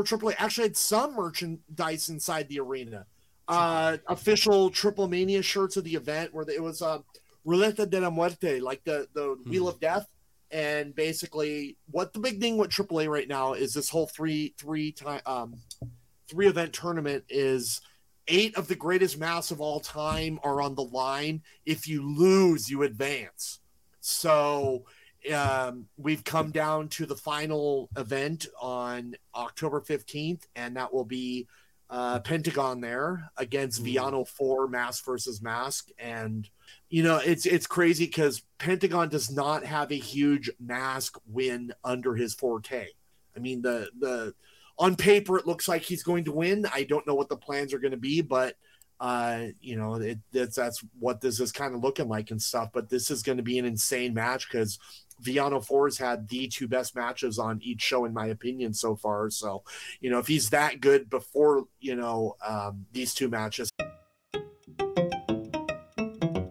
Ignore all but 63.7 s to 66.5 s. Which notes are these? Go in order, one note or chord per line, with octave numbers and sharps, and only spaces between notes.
D#5
G#4
G4
F3
G5
A2
D#4
D#5
A3
E3
F#2